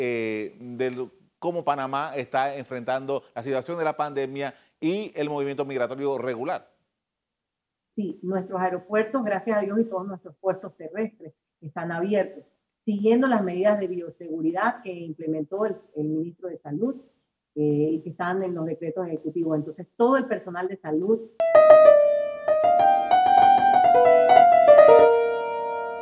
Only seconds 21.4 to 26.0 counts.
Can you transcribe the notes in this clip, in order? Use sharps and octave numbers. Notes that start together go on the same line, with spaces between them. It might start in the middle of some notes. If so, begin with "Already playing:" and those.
Already playing: E5
D#5
D#5
D5
D#5
F5
G5
F#5
G5
F#5
G5
G5
F#5
F5
B4
E5
F#5
F5
E5
D5
D#5
A#4
A#4